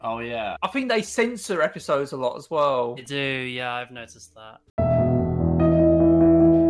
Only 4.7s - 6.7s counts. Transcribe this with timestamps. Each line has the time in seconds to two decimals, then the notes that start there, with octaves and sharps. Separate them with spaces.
4.78 E1 E5
4.98 B2
5.18 E1
5.39 E2
5.60 E3 D#5
5.79 E3
6.00 E3
6.21 E3
6.40 E3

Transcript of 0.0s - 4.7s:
Oh yeah. I think they censor episodes a lot as well. They do, yeah, I've noticed that.